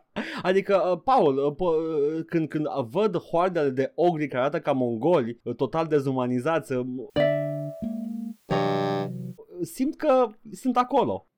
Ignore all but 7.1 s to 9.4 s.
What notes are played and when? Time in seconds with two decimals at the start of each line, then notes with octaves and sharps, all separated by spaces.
7.16 D3 D4 D5 E5
7.82 G#3 A#3
8.51 G2 C3 E3 F#3 C#5 D#5